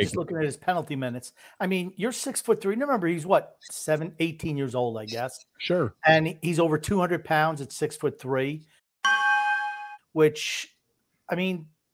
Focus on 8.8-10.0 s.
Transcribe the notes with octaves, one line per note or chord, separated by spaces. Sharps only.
G#5 C#6 G6